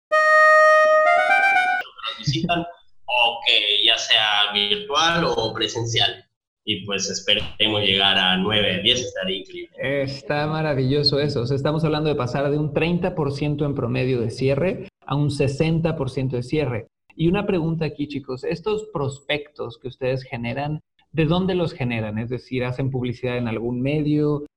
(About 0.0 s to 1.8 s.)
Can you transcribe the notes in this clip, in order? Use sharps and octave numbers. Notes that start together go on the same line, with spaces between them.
D#5
F5
F#5
G5
G5
F#5